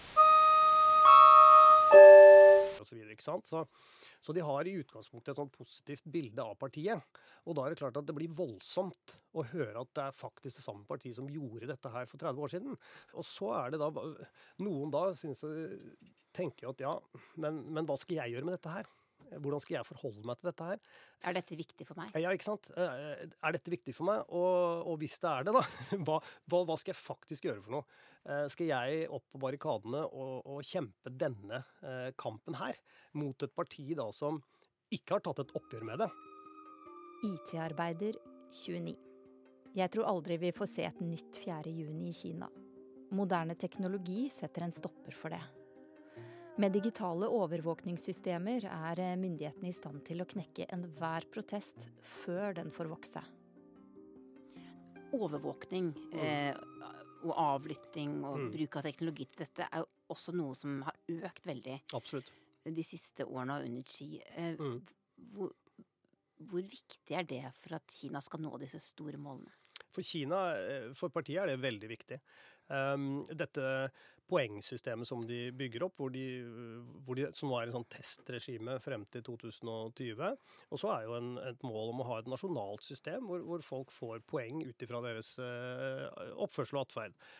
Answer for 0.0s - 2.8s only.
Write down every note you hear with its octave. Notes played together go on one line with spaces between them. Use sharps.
D#5
C#6 E6
G4 D5 A5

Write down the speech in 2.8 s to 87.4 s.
osv. Så, så, så de har i utgangspunktet et sånt positivt bilde av partiet. Og da er det klart at det blir voldsomt å høre at det er faktisk det samme partiet som gjorde dette her for 30 år siden. Og så er det da Noen da synes, tenker jo at ja, men, men hva skal jeg gjøre med dette her? Hvordan skal jeg forholde meg til dette her? Er dette viktig for meg? Ja, ikke sant. Er dette viktig for meg? Og, og hvis det er det, da, hva, hva, hva, skal jeg faktisk gjøre for noe? Skal jeg opp på barrikadene og, og kjempe denne eh, kampen her mot et parti da som ikke har tatt et oppgjør med det? IT-arbeider 29. Jeg tror aldri vi får se et nytt 4. juni i Kina. Moderne teknologi setter en stopper for det. Med digitale overvåkningssystemer er myndighetene i stand til å knekke enhver protest før den får vokse. Overvåkning eh, og avlytting og Mm. bruk av teknologi til dette er jo også noe som har økt veldig Absolutt. de siste årene under Xi. Eh, Mm. hvor, hvor viktig er det for at Kina skal nå disse store målene? For Kina, for partiet er det veldig viktig. Um, dette poengsystemet som de bygger opp, hvor de, hvor de, som er et sånn testregime frem til 2020. Og så er jo en, et mål om å ha et nasjonalt system hvor, hvor folk får poeng ut ifra deres uh, oppførsel og atferd.